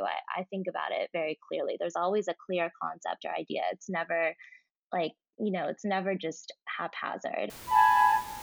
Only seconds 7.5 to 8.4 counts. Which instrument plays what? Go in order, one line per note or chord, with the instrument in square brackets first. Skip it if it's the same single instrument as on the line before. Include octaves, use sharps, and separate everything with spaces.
[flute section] B5
A5
G#5